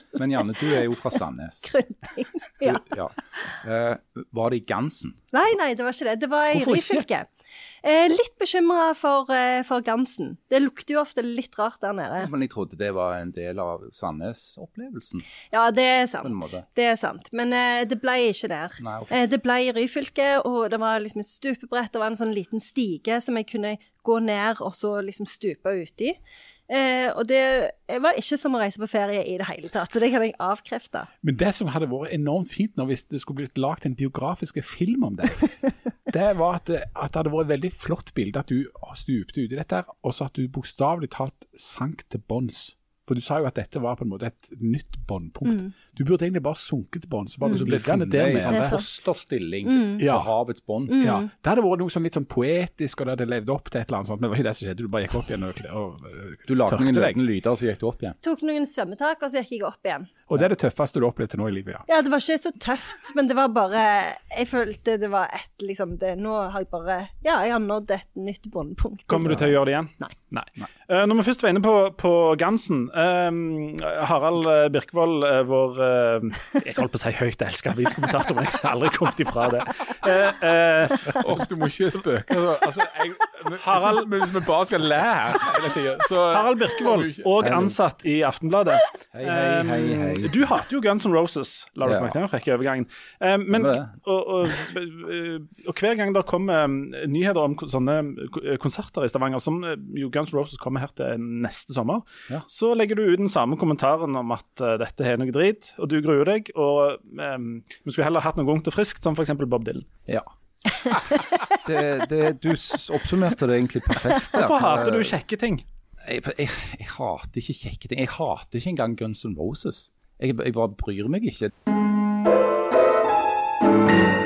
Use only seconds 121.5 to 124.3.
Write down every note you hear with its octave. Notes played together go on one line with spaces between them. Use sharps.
G#3
F4 A4 B4 C5 D5
F#4 A4 B4 C5 D#5 E5
G#5 A5
A2 G#3 D4 A4
G1 F#3 A5 A#6 F7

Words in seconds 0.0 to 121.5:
Men Janne, du er jo fra Sandnes. grunning. Ja. Du, ja. Uh, var det i Gansen? Nei, nei, det var ikke det. Det var i? Ryfylke. Eh, litt bekymra for, eh, for gansen. Det lukter jo ofte litt rart der nede. Men jeg trodde det var en del av Sandnes-opplevelsen. Ja, det er sant. Det er sant. Men eh, det ble ikke der. Nei, okay. eh, det ble i Ryfylke, og det var liksom et stupebrett. Det var en sånn liten stige som jeg kunne gå ned og så liksom stupe uti. Eh, og det var ikke som å reise på ferie i det hele tatt, så det kan jeg avkrefte. Men det som hadde vært enormt fint nå, hvis det skulle blitt lagd en biografisk film om deg, det var at det, at det hadde vært et veldig flott bilde at du stupte uti dette, og så at du bokstavelig talt sank til bunns. For du sa jo at dette var på en måte et nytt båndpunkt. Du burde egentlig bare sunket til. Bare Så mm. ble funnet der med. Det sant. fosterstilling mm. på havets bånd. Ja, Det hadde vært noe sånn litt sånn poetisk, og det hadde levd opp til et eller annet sånt. Men det var ikke det som skjedde. Du bare gikk opp igjen og, og øh, Du lagde noen løgne lyder, så gikk du opp igjen. Tok noen svømmetak, og så gikk jeg opp igjen. Og det er det tøffeste du har opplevd til nå i livet, ja. Ja, det var ikke så tøft, men det var bare Jeg følte det var et liksom det, Nå har jeg bare Ja, jeg har nådd et nytt båndpunkt. Kommer du til å gjøre det igjen? Nei. Eh, når vi først var inne på, på Gansen eh, Harald Birkvold, Birkevold, eh, vår uh, Jeg holdt på å si høyt elska aviskommentator, men jeg har aldri kommet ifra det. Uh, uh, Åh, du må ikke spøke. Altså, jeg, men, Harald- men hvis vi bare skal le her hele tida, så Harald Birkevold, og ansatt i Aftenbladet. Hei, hei, hei, hei. Eh, Du hater jo Guns N' Roses, la du Ja. merke til frekke overgangen. Eh, men, og, og, eh, og hver gang det kommer eh, nyheter om sånne eh, konserter i Stavanger, som eh, jo Guns N' Roses kommer her til neste sommer, Ja. så legger du ut den samme kommentaren om at uh, dette er noe drit, og du gruer deg. Og um, vi skulle heller hatt noe ungt og friskt, som f.eks. Bob Dylan. Ja. Det, det, du oppsummerte det egentlig perfekt. der. Hvorfor hater du kjekke ting? Jeg, jeg, jeg hater ikke kjekke ting. Jeg hater ikke engang Guns N' Roses. Jeg, jeg bare bryr meg ikke.